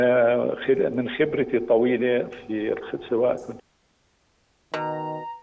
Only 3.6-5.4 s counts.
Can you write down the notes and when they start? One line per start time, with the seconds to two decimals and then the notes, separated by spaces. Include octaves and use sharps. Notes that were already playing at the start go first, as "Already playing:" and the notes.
4.74 B2 D#3 A#5